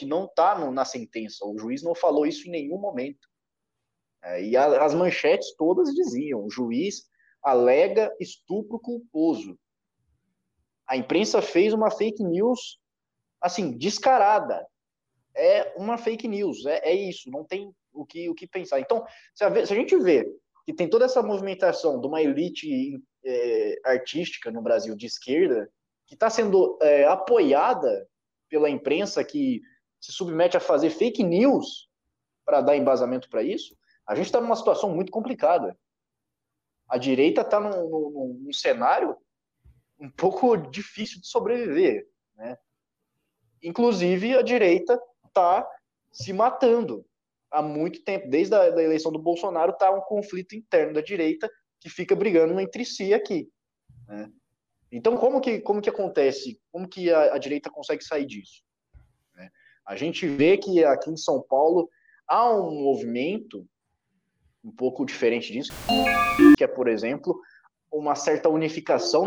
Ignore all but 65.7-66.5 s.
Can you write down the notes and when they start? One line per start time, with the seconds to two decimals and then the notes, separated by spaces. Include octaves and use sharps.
65.89 A3 C4 F5
66.06 D6 G#6 C#7 D#7
66.39 D4 F4